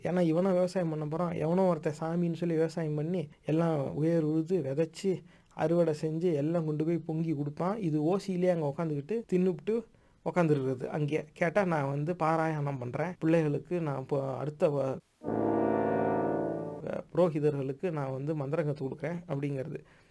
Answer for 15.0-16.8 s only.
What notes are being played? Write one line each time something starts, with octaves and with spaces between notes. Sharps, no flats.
A1 D2 E3 A#3 D4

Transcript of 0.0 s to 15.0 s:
ஏன்னா இவனை விவசாயம் பண்ண போகிறான் எவனோ ஒருத்தன் சாமின்னு சொல்லி விவசாயம் பண்ணி எல்லாம் உயர் உழுது விதைச்சி அறுவடை செஞ்சு எல்லாம் கொண்டு போய் பொங்கி கொடுப்பான். இது ஓசியிலே அங்கே உட்காந்துக்கிட்டு தின்னுபிட்டு உட்காந்துருக்குறது அங்கே கேட்டால் நான் வந்து பாராயணம் பண்ணுறேன் பிள்ளைகளுக்கு நான் இப்போ அடுத்த